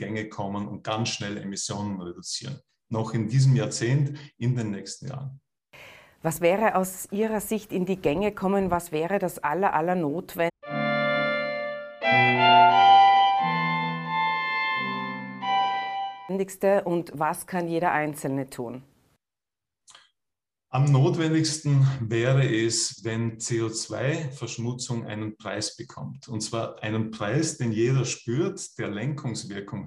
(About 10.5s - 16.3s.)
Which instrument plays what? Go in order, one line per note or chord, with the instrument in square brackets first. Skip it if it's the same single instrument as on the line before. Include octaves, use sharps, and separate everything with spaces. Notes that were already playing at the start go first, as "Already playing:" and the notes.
[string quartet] D3 A3 C4 D5 F5
B2 B3 E5 G5
F5 A5
G5 B5
E3 B3 A5 C6
A5 C6
C3 G3 B3
G5 B5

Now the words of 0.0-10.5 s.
Gänge kommen und ganz schnell Emissionen reduzieren. Noch in diesem Jahrzehnt, in den nächsten Jahren. Was wäre aus Ihrer Sicht in die Gänge kommen? Was wäre das aller, aller